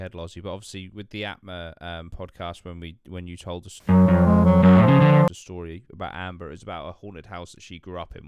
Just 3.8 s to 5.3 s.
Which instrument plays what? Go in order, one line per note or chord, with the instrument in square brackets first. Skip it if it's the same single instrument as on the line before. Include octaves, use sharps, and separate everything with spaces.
[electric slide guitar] F#2 [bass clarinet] F#3
[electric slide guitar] F2
[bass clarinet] G#3
F#3
[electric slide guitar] F#2 [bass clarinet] F#3
[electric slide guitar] A2
[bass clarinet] F3
[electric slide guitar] C#3
D3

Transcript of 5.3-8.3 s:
the story about Amber, it was about a haunted house that she grew up in,